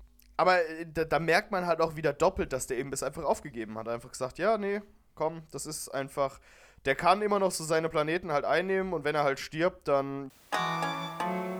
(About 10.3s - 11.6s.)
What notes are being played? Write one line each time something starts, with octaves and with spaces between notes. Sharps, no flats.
E3 G#3 F#4 A5 D6
C#4
F3 F#3 A3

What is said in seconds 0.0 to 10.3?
Aber äh, da, da merkt man halt auch wieder doppelt, dass der eben es einfach aufgegeben hat. Einfach gesagt, ja, nee, komm, das ist einfach. Der kann immer noch so seine Planeten halt einnehmen und wenn er halt stirbt, dann